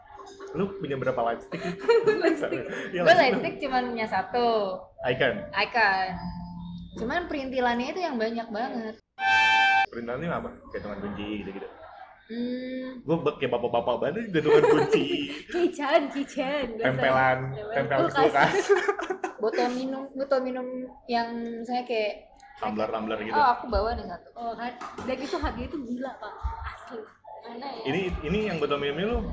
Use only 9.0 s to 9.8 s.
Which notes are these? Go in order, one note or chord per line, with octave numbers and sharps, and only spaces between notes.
G5 A5